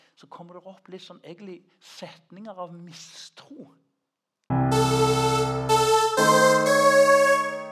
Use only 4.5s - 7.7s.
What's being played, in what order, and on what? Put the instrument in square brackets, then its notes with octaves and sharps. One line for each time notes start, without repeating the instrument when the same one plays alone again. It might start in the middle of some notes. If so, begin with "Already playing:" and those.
Already playing: [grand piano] C2 C3 E3
[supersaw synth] A4
A4
[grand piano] D#3 A3 D#4 [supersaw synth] C5
[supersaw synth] C#5